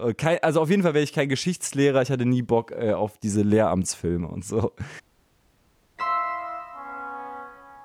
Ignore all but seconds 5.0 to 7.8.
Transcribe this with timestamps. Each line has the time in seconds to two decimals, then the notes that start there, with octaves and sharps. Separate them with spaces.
5.99 E4 D#5 F5 C6 E6 B6
6.75 B3 C#4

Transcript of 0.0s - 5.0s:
Kein, also auf jeden Fall wäre ich kein Geschichtslehrer. Ich hatte nie Bock äh, auf diese Lehramtsfilme und so.